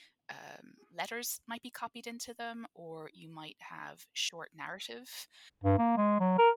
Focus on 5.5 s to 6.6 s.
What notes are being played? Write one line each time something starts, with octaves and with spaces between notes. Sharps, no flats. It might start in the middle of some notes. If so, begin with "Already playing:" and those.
G2
A#3
G#3
F#3
A#4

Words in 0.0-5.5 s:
um, letters might be copied into them, or you might have short narrative